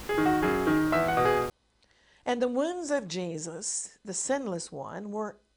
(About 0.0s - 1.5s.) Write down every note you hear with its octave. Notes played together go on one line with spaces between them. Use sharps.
G#4
D#3
F#4
F#2 G#4
D#3
E2 E5
F#5
B2
G#4